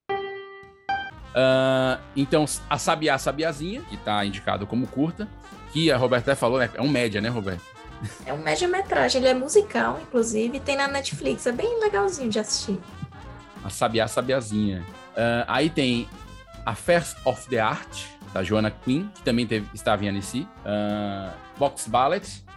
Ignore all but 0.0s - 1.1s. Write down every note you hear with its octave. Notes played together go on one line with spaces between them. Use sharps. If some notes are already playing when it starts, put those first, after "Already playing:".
G4
G5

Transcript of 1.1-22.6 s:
Ah, então, a Sabiá Sabiazinha, que tá indicado como curta, que a Roberta até falou, né? É um média, né, Roberto? É um média-metragem, ele é musical, inclusive, tem na Netflix. É bem legalzinho de assistir. A Sabiá Sabiazinha. Ah, aí tem Affairs of the Art, da Joanna Quinn, que também teve, estava em Annecy. Ah, Box Ballet.